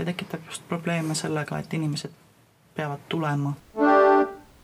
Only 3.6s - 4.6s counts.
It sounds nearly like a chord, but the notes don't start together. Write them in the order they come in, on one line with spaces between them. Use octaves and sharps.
A3 D4 G4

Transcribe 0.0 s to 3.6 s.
tekitab just probleeme sellega, et inimesed peavad tulema